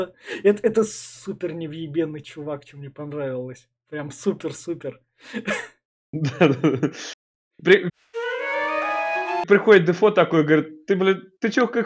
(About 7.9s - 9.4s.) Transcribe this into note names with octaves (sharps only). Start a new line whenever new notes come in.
A#4
B4
C5
D#4 C#5
D5
D#5
E4 G#5
F#4
F4 A5